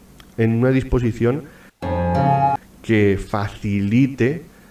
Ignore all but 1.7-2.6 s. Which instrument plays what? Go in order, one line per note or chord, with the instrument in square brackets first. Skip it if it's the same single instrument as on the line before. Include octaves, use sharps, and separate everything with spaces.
[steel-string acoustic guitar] F2 [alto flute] G#5
[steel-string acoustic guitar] C#3